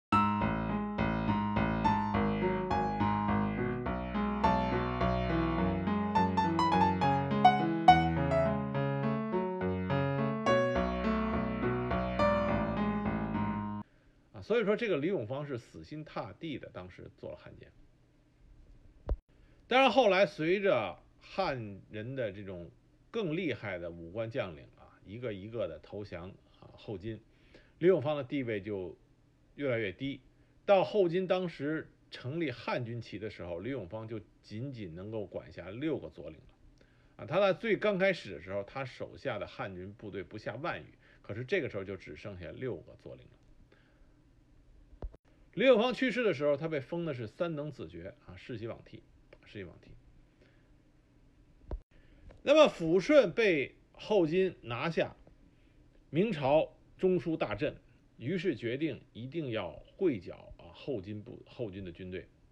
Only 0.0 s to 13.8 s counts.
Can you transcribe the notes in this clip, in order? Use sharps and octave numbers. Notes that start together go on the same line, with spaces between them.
G#2 E6
A1
G#3
A1
G#2
A1
G#2 A5
G#1
F#3
G#1 G#5
G#2
G#1
B2
B1
G#3
B1 A5
B2
B1
E3
F#2
G#3
F#2 A5
A5
E3
B5
F#2 G#5
A5
C#3 G#5
G#3
F#5
E3
E2 F#5
C#3
E5
G#3
C#3
A3
F#3
F#2
C#3
A3
B2 C#5
B1
A3
B1
B2
B1
G#2 D5
A1
G#3
A1
G#2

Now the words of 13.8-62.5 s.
啊，所以说这个李永芳是死心塌地的，当时做了汉奸。但是后来随着汉人的这种更厉害的武官将领啊，一个一个的投降啊后金，李永芳的地位就越来越低。到后金当时成立汉军旗的时候，李永芳就仅仅能够管辖六个左领了。啊，他在最刚开始的时候，他手下的汉军部队不下万余，可是这个时候就只剩下六个左领了。李永芳去世的时候，他被封的是三等子爵啊，世袭罔替，世袭罔替。那么抚顺被后金拿下，明朝中枢大振，于是决定一定要会剿啊后金部后金的军队，